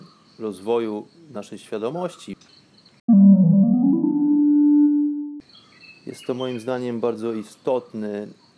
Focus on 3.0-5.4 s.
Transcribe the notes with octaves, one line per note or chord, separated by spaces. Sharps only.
A#3
G3
F#3
E3
G3
A#3
B3
C#4
E4
D4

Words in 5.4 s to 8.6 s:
Jest to moim zdaniem bardzo istotny